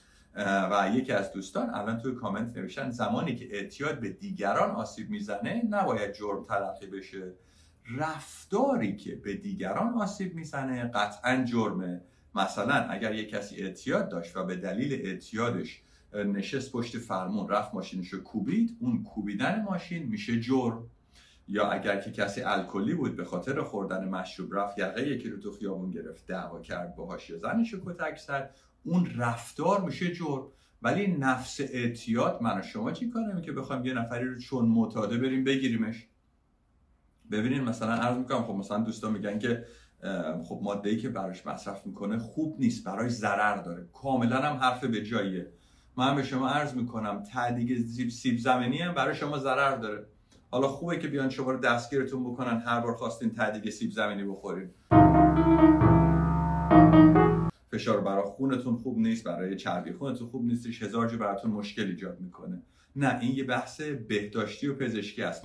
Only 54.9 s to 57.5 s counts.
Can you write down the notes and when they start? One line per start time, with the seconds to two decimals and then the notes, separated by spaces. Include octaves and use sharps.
54.91 C#2 C3 E3 D#4 F4
55.14 D#4 F4
55.36 E4
55.51 E4
55.58 D#4
55.81 C#2 C3 E3 E4
56.70 B1 A2 E3 D#4 F4
56.93 D#4
57.15 F#4 G#4